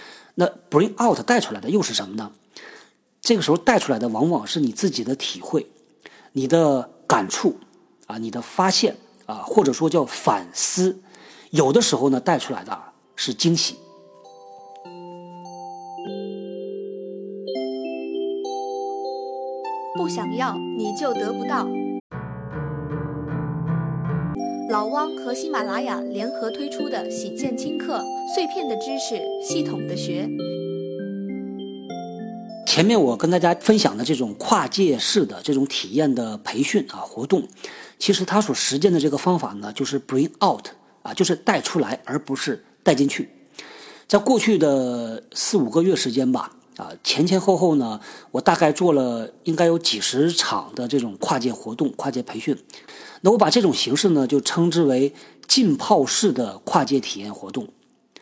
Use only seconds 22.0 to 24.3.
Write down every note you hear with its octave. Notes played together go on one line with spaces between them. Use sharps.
C#2 B2 F#3 A3 C#4
E1 D#2 D3
E1 D#2 D3
C2 C3 E3 A3
C2 C3 E3 A3
D2 D3 F3